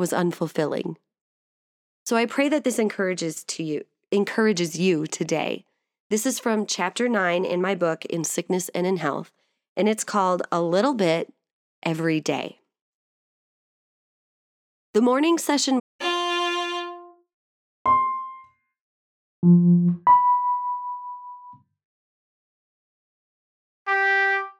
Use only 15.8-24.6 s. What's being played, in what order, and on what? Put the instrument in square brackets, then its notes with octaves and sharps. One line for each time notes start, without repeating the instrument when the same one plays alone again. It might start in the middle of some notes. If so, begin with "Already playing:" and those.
[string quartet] F4
[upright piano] C6
[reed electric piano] F3
B5
[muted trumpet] G4